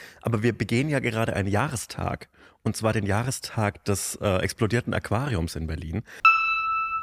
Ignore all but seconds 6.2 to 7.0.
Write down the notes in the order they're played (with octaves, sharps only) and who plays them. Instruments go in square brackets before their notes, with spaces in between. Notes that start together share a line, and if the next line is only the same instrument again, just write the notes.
[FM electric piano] E6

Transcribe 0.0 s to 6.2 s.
Aber wir begehen ja gerade einen Jahrestag. Und zwar den Jahrestag des äh, explodierten Aquariums in Berlin.